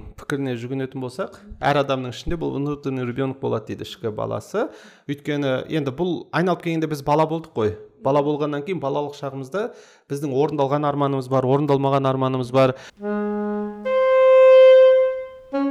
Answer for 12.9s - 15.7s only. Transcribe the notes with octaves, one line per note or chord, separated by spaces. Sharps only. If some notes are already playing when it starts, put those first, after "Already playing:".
G#3
C5
C#4